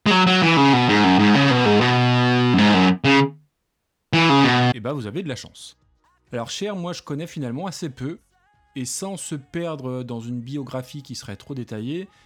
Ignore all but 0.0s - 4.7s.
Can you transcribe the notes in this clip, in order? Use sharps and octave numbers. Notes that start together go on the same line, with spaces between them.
G#3
F#3
F#3
E3
C#3
B2
G#2
F#2
G#2
C#3
B2
G#2
B2
F#2
G#2
F#2
C#3
E3
C#3
B2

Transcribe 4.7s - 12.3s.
eh ben, vous avez de la chance. Alors Cher, moi je connais finalement assez peu, Et sans se perdre dans une biographie qui serait trop détaillée,